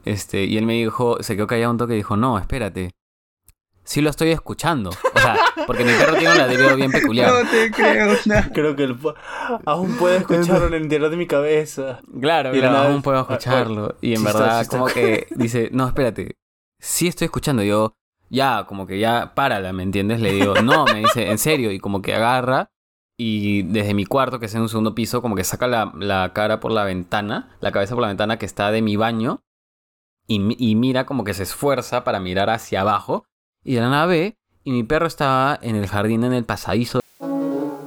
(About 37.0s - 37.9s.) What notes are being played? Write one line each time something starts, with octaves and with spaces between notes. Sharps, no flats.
E3 C#4
D#3
C#3
D3